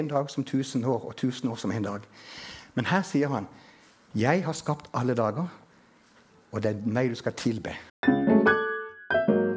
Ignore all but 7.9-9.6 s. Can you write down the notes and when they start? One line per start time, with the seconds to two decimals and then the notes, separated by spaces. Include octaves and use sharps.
8.03 C#2 A6
8.27 F#3 G#3 A3 C#4
8.46 A4 D6 F#6 G#6
9.10 E5 G6
9.28 G#2 F#3 A#3